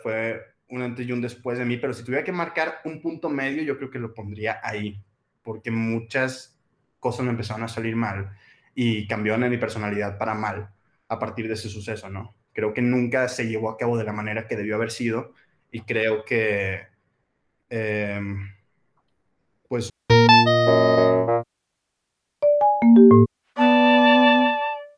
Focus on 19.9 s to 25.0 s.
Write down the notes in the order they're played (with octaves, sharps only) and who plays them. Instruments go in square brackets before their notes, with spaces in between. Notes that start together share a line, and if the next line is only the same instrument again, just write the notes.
[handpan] A#2 [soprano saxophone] A#4
[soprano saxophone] A5
D#5
[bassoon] F#2
F#2
A#2
[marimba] D5
G#5
A#3
G4
A2
[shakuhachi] B3 [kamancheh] D5 [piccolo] A5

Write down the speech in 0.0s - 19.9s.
fue un antes y un después de mí, pero si tuviera que marcar un punto medio, yo creo que lo pondría ahí, porque muchas cosas me empezaron a salir mal y cambiaron en mi personalidad para mal a partir de ese suceso, ¿no? Creo que nunca se llevó a cabo de la manera que debió haber sido y creo que em, pues